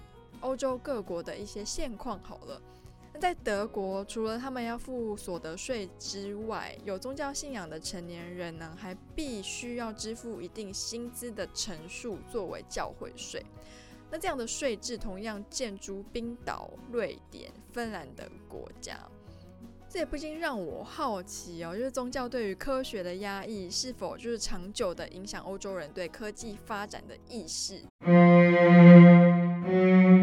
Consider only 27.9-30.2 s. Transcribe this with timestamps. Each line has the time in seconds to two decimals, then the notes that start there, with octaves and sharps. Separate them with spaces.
28.04 F3
29.64 F#3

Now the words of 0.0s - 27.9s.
欧洲各国的一些现况好了。在德国，除了他们要付所得税之外，有宗教信仰的成年人呢，还必须要支付一定薪资的成数作为教会税。那这样的税制同样建筑冰岛、瑞典、芬兰等国家。这也不禁让我好奇哦，就是宗教对于科学的压抑，是否就是长久的影响欧洲人对科技发展的意识？